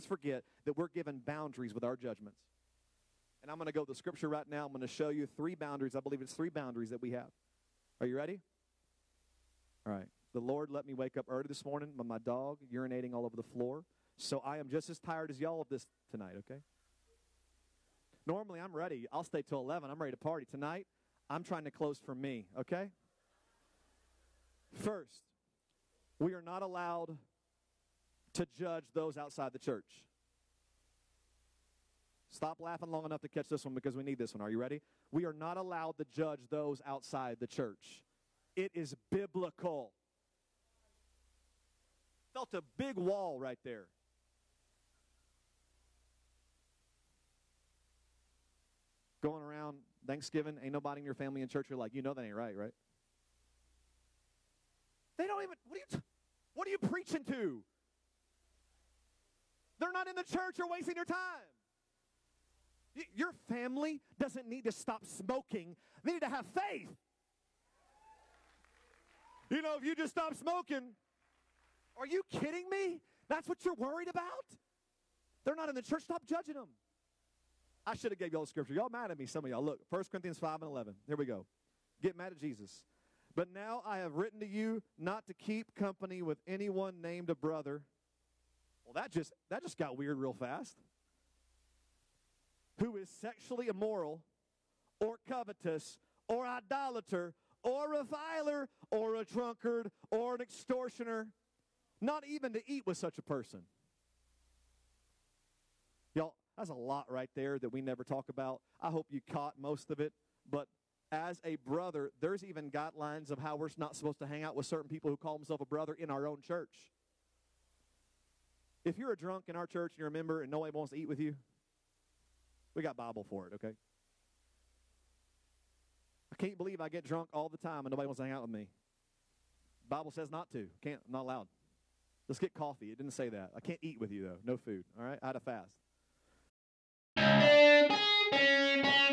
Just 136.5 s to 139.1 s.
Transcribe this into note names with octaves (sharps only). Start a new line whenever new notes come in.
C#2
D4
G#4
C#4
C#4